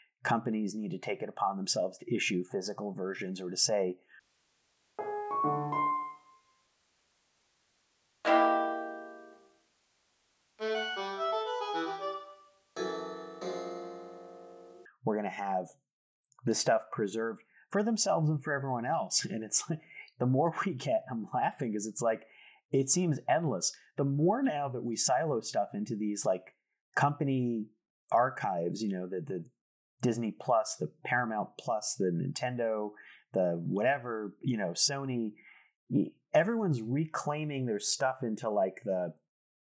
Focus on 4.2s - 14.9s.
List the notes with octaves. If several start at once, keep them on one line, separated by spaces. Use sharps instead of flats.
G#4
C#6
D3
C6
G#3 A#3 E4 G4
A3
F#5
G3
E5
A4
B4
G#4
E3
G4
D5
F#2 E3 A4 G#5
F#2 F3 G#3